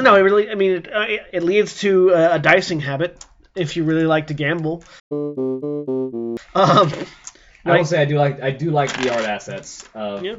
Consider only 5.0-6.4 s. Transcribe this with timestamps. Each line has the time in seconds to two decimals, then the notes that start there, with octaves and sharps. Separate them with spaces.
5.11 D3
5.37 C3
5.62 D3
5.87 C3
6.13 A#2